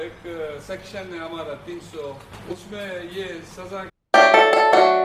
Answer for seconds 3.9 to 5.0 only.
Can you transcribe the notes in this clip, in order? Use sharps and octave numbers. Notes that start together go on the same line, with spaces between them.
F#3 A3 D4 G4
A4
A4
F#3 A3 D4 F#4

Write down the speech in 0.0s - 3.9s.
एक सेक्शन है हमारा 300 उसमें ये सजा